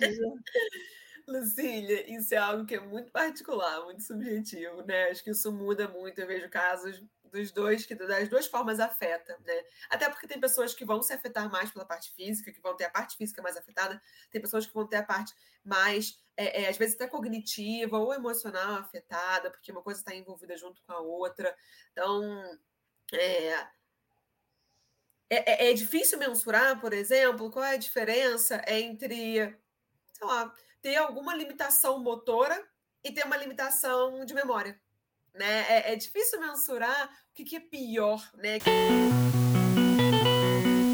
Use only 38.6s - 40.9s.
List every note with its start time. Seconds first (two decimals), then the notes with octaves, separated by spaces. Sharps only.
38.67 F#3 A4
38.89 B3
39.11 B2
39.33 B2
39.55 F#3
39.77 B3
39.99 B2 B4
40.12 A4
40.21 B2 B4
40.43 F#3
40.65 B3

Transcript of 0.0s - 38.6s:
Né? Lucília, isso é algo que é muito particular, muito subjetivo, né? Acho que isso muda muito. Eu vejo casos dos dois, que das duas formas afeta, né? Até porque tem pessoas que vão se afetar mais pela parte física, que vão ter a parte física mais afetada, tem pessoas que vão ter a parte mais, é, é, às vezes até cognitiva ou emocional afetada, porque uma coisa está envolvida junto com a outra. Então, é, é, é, é difícil mensurar, por exemplo, qual é a diferença entre, sei lá, ter alguma limitação motora e ter uma limitação de memória. Né? É, é, difícil mensurar o que, que é pior, né?